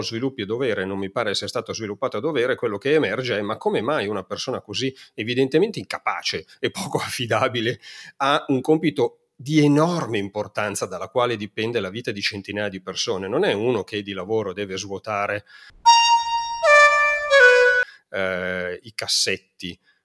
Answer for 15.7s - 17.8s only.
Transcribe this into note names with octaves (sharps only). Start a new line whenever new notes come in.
A#5
E5
D5
C#5
B4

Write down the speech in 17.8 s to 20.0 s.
eh, i cassetti